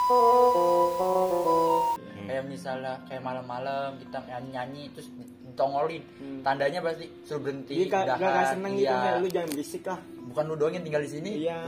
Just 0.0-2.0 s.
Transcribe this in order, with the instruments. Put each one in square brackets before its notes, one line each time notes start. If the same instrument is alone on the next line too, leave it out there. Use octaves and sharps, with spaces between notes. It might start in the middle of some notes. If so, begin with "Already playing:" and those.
Already playing: [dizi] B5
[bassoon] B3
A#3
B3
F3
F#3
F#3
F3
[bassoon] E3 [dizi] B5
[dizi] A#5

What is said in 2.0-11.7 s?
Hmm. kayak misalnya kayak malam-malam kita nyanyi nyanyi terus ditongolin Hmm. tandanya pasti suruh berhenti Jadi gak, gak, seneng gitu iya. kayak lu jangan berisik lah. Bukan lu doang yang tinggal di sini Iya.